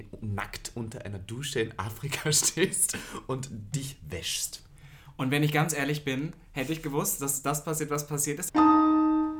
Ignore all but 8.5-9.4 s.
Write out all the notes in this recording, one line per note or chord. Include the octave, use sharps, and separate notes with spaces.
D#4 A5 D#6